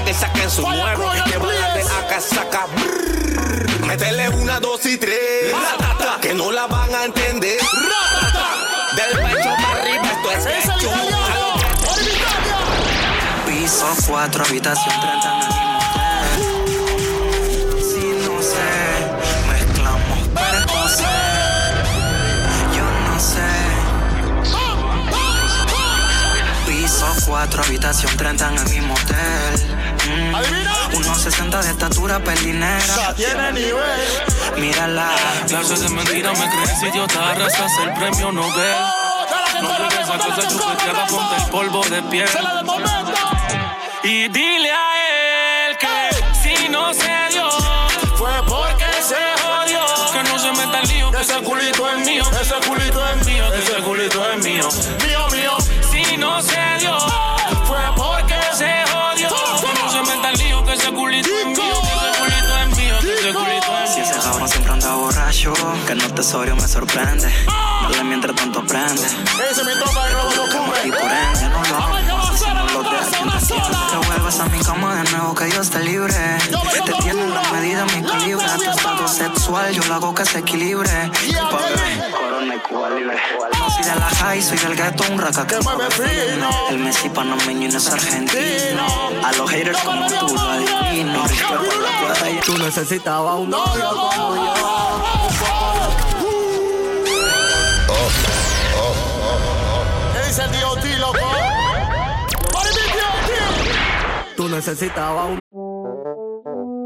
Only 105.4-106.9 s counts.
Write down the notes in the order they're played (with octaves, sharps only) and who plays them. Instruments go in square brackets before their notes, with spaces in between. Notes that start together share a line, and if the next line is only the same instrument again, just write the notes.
[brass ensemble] G3
[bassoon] B2
C#3
D3
[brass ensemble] A3
[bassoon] D3 [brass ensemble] B3
[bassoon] G2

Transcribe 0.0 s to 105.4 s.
que saquen su nuevo Que baila de please. acá saca. Métele una, dos y tres. Que no la van a entender. Del pecho para arriba esto es hecho. Piso 4, habitación 30 en el mismo hotel. Si no sé, mezclamos precoces. Yo no sé. Piso 4, habitación 30 en el mismo hotel. Mm, Adivina. 1.60 de estatura, pelinera. Ya tiene nivel. Mírala. Clases de mentira me crees idiota, arrasas el premio Nobel. No llegues a cosa chupeteada, ponte el polvo de piel. Y dile a él que si no se dio, Fue porque se jodió. Que no se meta el lío, que ese culito es mío. Ese culito es mío, que ese culito es mío. mío, mío. Si no se dio, fue porque se jodió. Que no se meta el lío, que ese culito es mío. Que ese culito es mío, que ese culito es Si mío. ese cabrón siempre anda borracho, que no te sobrio me sorprende. Dale mientras tanto aprende. Ese es mi topa que Dios te libre. Te dura. la medida, mi calibre. Tu estado sexual, yo lo hago que se equilibre. Corona y Cuba libre. No soy de la high, soy del ghetto, un raca que mueve fino. El Messi panameño y no es argentino. A los haters como tú lo adivino. Tú necesitabas un novio como yo. ¿Qué dice el D.O.T., Tú necesitabas un